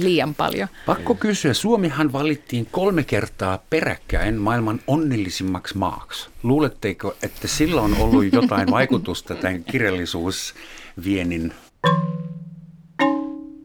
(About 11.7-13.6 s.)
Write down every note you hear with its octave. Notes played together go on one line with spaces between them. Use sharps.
D#3 F3 B4 C6 C#6
C#4 D#4 C#5 G#5 C6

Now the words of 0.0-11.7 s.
liian paljon. Pakko kysyä, Suomihan valittiin kolme kertaa peräkkäin maailman onnellisimmaksi maaksi. Luuletteko, että sillä on ollut jotain vaikutusta tämän kirjallisuusviennin